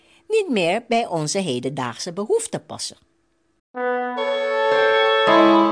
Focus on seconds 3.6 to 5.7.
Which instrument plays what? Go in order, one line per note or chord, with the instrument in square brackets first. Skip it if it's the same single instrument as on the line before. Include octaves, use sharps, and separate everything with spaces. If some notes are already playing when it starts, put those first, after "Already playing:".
[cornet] B3
[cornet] A4 [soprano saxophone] C#5
[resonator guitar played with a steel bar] C5 G5
[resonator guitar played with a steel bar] G#3 [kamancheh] E4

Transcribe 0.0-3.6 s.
niet meer bij onze hedendaagse behoeften passen.